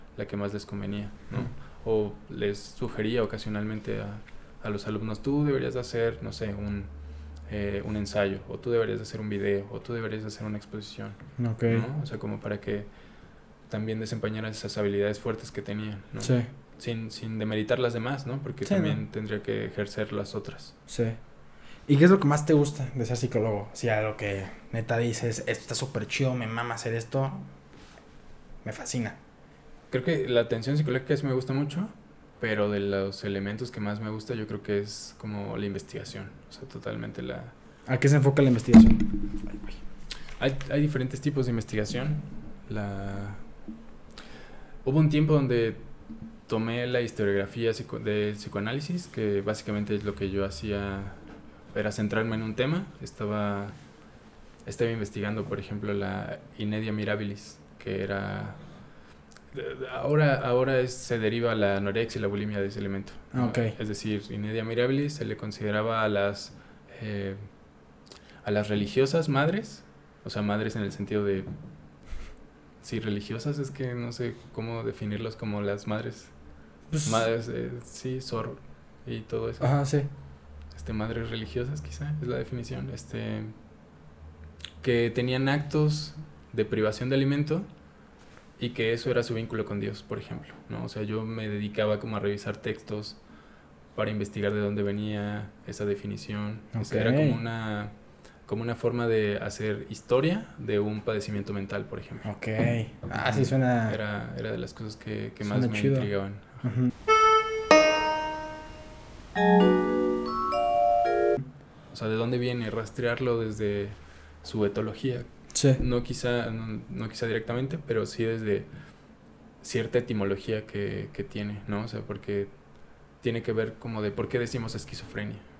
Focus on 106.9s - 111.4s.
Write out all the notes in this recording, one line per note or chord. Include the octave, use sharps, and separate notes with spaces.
A4
D#4
F#3 G#3 G#4 D#5 G#5 A5
A#3 D4 F#4 B4
C#6 E6
D5 F5
F4 G#4 A#4 D5